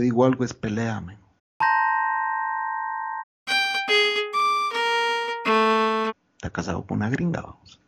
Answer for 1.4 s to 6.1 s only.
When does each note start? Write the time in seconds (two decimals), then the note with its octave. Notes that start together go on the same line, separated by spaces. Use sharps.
1.60 A5 A#5 C6 G6 A#6
3.47 G5
3.88 G#4
4.33 D6
4.72 A#4
5.45 A3